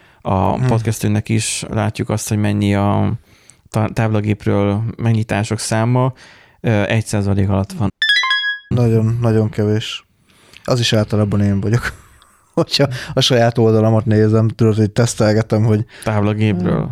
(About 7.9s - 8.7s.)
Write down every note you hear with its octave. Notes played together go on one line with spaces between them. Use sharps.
A6
G#6
B6
C6
G#6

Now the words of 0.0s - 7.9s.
a Hmm. podcastünknek is látjuk azt, hogy mennyi a tá- táblagépről megnyitások száma, egy százalék alatt van.